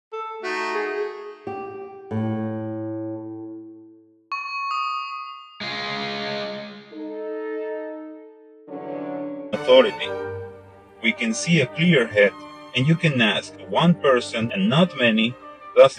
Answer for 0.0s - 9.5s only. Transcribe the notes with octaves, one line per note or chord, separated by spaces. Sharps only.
A4
A3 D#4 F#4
G#4
G4
A2
C#6
D#6
G#3 F4
D#4 A4
G2 D3 E3 F#3 C#4 D4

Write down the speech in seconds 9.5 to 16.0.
authority. We can see a clear head, and you can ask one person and not many, thus